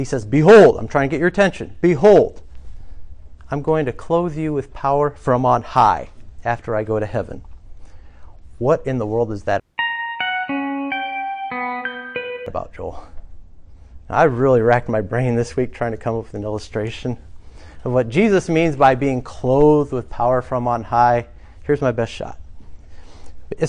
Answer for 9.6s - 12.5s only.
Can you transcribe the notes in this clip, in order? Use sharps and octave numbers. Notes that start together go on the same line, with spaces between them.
A#5
F#5
C#4
G5
B3
G6
B4